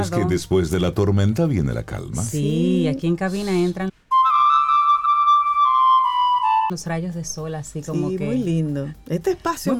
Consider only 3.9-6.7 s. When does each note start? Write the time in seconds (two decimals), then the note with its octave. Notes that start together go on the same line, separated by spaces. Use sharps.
4.11 C6
4.24 E6
4.31 D6
4.50 E6
4.69 D6
4.88 D6
5.03 E6
5.08 D6
5.27 D6
5.46 D6
5.65 C6
6.03 B5
6.42 A5